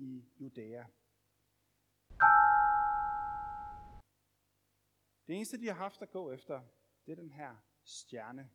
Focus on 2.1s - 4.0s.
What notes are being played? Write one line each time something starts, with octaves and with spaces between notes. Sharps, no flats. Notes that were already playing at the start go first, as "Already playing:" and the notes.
G#5 A5 E6 F6 G6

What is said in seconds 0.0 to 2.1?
i Judæa.